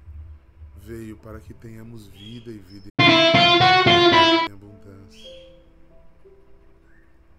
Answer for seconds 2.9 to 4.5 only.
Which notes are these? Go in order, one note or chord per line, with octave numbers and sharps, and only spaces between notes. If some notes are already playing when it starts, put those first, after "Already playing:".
F4
E4
F4
F#4
F4
E4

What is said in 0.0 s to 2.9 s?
veio para que tenhamos vida e vida